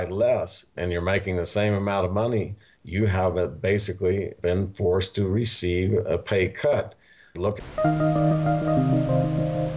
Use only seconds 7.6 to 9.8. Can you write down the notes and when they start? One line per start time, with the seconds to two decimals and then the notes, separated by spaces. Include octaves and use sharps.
7.78 D#5
7.84 D#3 F5
8.00 D#3 D#5
8.16 D#3 D5
8.31 D#3 D#5
8.46 D#3 F5
8.61 D#3
8.68 D#5
8.77 C3
8.93 D#3
9.08 C3 C5
9.24 D#3
9.38 D#3
9.55 D#3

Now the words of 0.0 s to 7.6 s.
less and you're making the same amount of money, you have basically been forced to receive a pay cut. Look